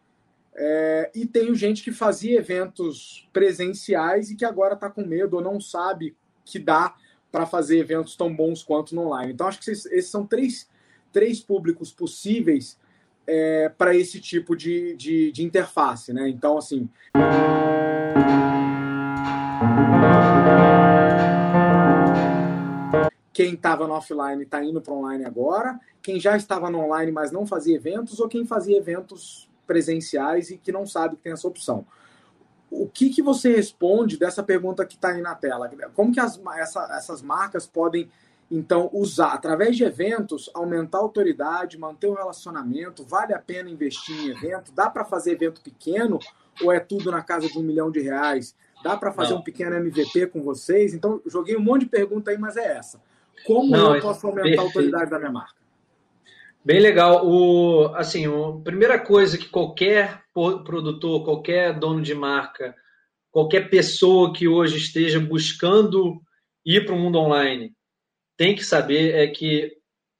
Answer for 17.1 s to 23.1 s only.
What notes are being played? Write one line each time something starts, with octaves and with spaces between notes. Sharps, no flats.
C#3
D#3
C#3
A#2
C#3
F3
D#3
F3
C#3
D#3
F3
F3
D#3
C#3
D#3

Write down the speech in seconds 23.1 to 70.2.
quem estava no offline está indo para online agora, quem já estava no online, mas não fazia eventos, ou quem fazia eventos presenciais e que não sabe que tem essa opção. O que, que você responde dessa pergunta que está aí na tela? Como que as, essa, essas marcas podem então, usar, através de eventos, aumentar a autoridade, manter o relacionamento, vale a pena investir em evento? Dá para fazer evento pequeno ou é tudo na casa de um milhão de reais? Dá para fazer Não. um pequeno MVP com vocês? Então, joguei um monte de pergunta aí, mas é essa. Como Não, eu posso aumentar perfeito. a autoridade da minha marca? Bem legal. O, assim, a primeira coisa que qualquer produtor, qualquer dono de marca, qualquer pessoa que hoje esteja buscando ir para o mundo online, tem que saber é que